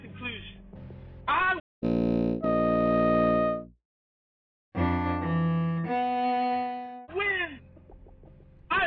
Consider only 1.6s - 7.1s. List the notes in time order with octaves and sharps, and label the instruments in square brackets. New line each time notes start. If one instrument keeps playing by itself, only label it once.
[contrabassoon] A#1
[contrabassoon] A#1 [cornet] D#5
[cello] F2 D4
E3
B3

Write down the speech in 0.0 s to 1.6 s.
conclusion. I